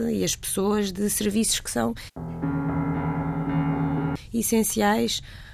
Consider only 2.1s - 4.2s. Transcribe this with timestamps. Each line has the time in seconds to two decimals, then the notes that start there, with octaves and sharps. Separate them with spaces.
2.16 E1
2.42 D#2 C#3
2.69 E1
2.94 D#2 C#3
3.20 E1
3.47 D#2 C#3
3.73 E1
3.97 C#3